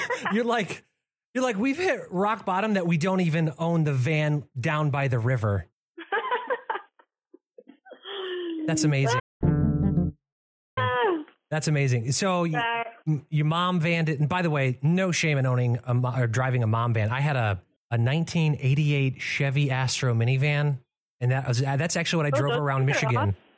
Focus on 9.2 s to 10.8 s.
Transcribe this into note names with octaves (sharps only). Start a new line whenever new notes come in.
F1 E2 D3 F3
A3
G3
F3